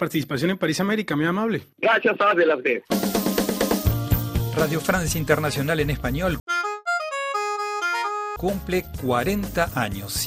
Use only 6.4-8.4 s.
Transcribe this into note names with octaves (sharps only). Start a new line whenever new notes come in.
F4
G#4
F5
D#5
C#5
G#4
G#4
F4
A#4
G#4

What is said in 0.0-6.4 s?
participación en París América, muy amable. Gracias, a las Radio Francia Internacional en Español